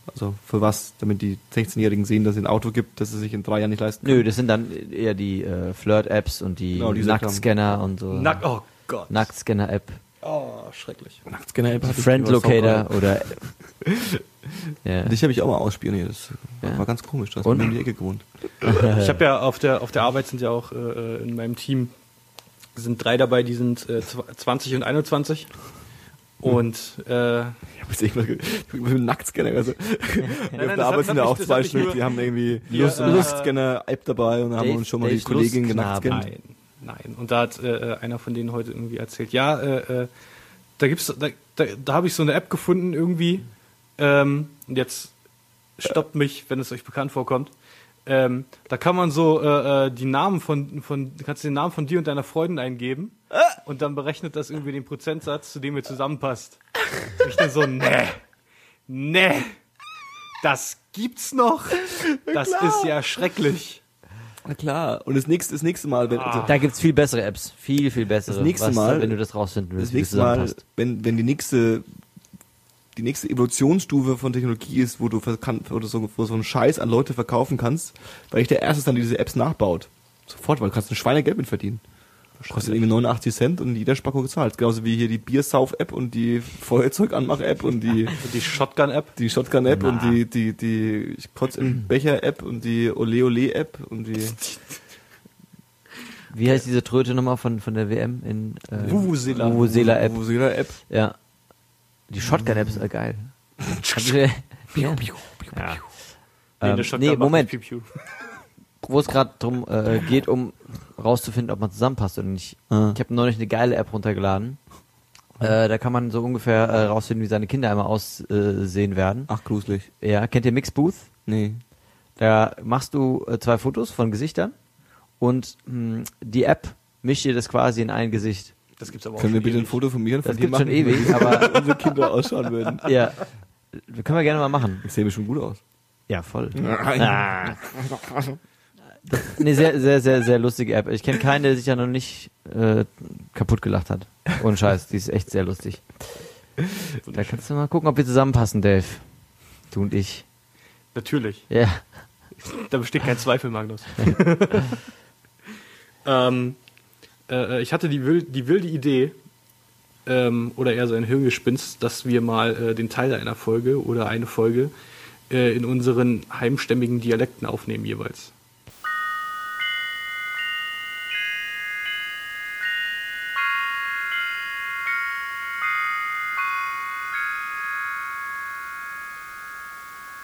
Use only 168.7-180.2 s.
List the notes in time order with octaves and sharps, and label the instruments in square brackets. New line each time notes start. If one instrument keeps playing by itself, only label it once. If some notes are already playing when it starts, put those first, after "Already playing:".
[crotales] D#6 F#6 A#6
F#6 C7 F#7
D#6 A#6 F7
G#6 C7 D#7 F#7
G#6 C7 D#7 F#7
F#6 A#6 F7
C#6 F6 G#6 C7 D#7
F6 C7 F#7
F6 A#6 C#7
D#6 F#6 C7 D#7
C#6 F#6 C7 D#7
F6 G#6 C#7